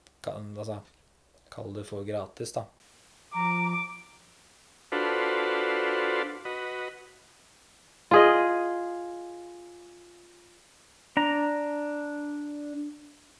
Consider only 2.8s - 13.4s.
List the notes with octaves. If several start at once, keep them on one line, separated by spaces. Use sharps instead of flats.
F3 A#5 D6
D4 F4 F#4 A4 B4 C5
F#4 B4 D#5
F4 G#4 D#5
D4 A#5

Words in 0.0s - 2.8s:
kan altså, Kall det for gratis, da.